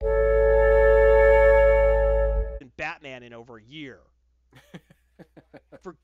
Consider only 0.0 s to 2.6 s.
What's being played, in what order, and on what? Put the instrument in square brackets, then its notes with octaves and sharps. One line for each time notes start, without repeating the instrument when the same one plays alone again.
[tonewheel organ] G#1 [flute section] A4 C#5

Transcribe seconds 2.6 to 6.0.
in Batman in over a year. For